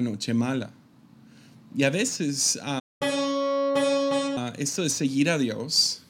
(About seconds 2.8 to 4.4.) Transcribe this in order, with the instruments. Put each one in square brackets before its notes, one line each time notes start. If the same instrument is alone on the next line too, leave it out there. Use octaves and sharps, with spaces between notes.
[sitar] C#4
C#4
C#4